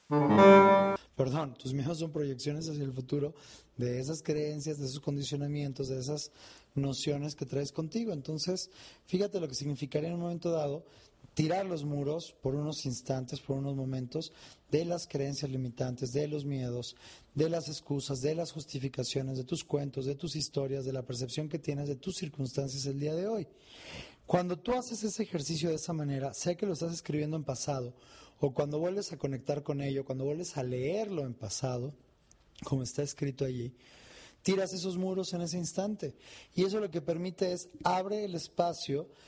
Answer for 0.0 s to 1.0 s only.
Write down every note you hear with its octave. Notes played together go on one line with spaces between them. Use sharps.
D3
C#3
G#2
G3